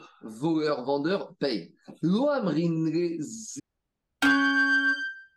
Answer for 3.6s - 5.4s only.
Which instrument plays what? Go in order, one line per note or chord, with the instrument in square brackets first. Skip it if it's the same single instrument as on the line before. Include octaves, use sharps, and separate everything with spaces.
[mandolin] C#4 F#6 [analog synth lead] G6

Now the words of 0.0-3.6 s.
voleur vendeur paye. On